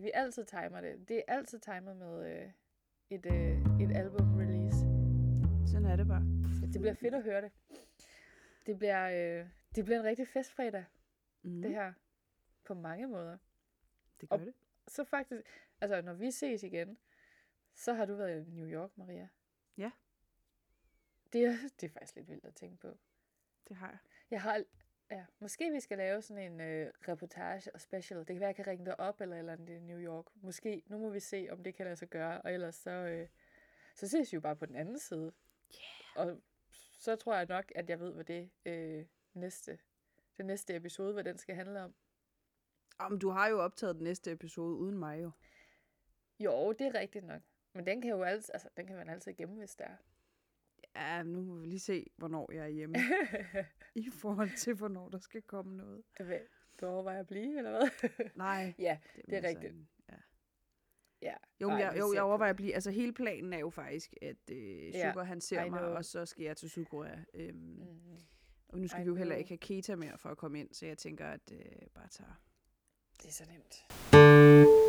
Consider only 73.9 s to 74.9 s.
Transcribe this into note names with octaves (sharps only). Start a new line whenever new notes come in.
D3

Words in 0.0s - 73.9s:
Vi altid timer det. Det er altid timet med øh, et, øh, et album-release. Sådan er det bare. Det bliver fedt at høre det. Det bliver, øh, det bliver en rigtig festfredag, Mm. det her. På mange måder. det gør og- det. Så faktisk, altså når vi ses igen, så har du været i New York, Maria. Ja. Det er, det er faktisk lidt vildt at tænke på. Det har jeg. Jeg har, ja, måske vi skal lave sådan en øh, reportage og special. Det kan være, jeg kan ringe dig op eller eller andet i New York. Måske, nu må vi se, om det kan lade sig gøre. Og ellers så, øh, så ses vi jo bare på den anden side. Yeah. Og så tror jeg nok, at jeg ved, hvad det øh, næste, den næste episode, hvad den skal handle om. Om du har jo optaget den næste episode uden mig jo. Jo, det er rigtigt nok. Men den kan jo altid, altså, den kan man altid gemme, hvis der er. Ja, nu må vi lige se, hvornår jeg er hjemme. I forhold til, hvornår der skal komme noget. Hvad, du overvejer at blive, eller hvad? Nej. ja, Det, det er rigtigt. sådan- Ja. Ja. Jo, Ej, jeg, jo, jeg overvejer at blive... Altså, hele planen er jo faktisk, at øh, Ja, Sugar, han ser mig, og så skal jeg til Sydkorea. Øhm, mm. Og nu skal I vi jo heller ikke have Keta mere for at komme ind, så jeg tænker, at øh, bare tager... Det er så nemt.